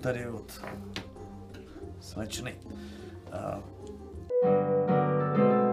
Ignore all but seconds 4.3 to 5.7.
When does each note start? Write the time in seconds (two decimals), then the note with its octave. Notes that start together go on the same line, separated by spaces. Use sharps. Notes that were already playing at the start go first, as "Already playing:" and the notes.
Already playing: B4
4.41 G2 D3 F#3 B3
4.87 G2 D3 F#3 B3 A#4
5.20 A4
5.34 B2 G#3 C4 A4
5.50 A4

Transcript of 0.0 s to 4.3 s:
tady od slečny. Eh,